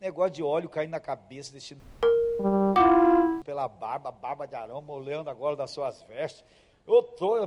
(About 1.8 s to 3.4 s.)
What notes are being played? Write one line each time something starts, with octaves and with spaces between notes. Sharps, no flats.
A#4
G3
E4 F4 F#5 D6